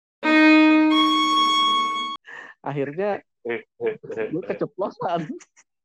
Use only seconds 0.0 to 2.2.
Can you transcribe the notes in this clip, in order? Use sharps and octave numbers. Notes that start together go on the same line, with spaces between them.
D#4
C#6